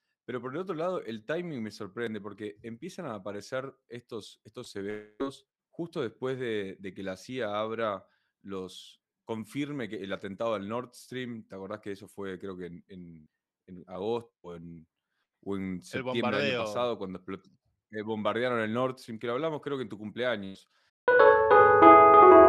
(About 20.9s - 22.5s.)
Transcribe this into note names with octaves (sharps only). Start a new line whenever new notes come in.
B4
A4 C#5
G#4 B4
E4 G#4
G#4
F#4
E4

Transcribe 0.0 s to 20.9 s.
Pero por el otro lado, el timing me sorprende porque empiezan a aparecer estos, estos eventos justo después de, de que la CIA abra los. confirme que el atentado al Nord Stream, ¿te acordás que eso fue, creo que en, en- en agosto o en, o en septiembre del año pasado, cuando explotó- eh, bombardearon el Nord Stream, que lo hablamos creo que en tu cumpleaños,